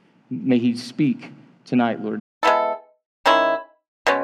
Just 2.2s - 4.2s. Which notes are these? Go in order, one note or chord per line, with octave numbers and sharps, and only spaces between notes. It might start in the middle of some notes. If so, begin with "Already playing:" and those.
G#3 B3 E4 A4
D#3 G#3 C#4 E4
B2 G#3 C#4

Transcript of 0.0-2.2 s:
May he speak tonight, Lord.